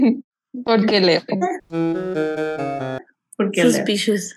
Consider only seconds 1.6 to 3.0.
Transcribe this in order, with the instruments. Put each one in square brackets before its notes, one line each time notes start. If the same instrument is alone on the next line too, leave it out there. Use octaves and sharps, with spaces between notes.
[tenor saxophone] E3
F#3
D#3
D#3
C#3
C3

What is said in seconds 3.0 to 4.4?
Porque Suspicious.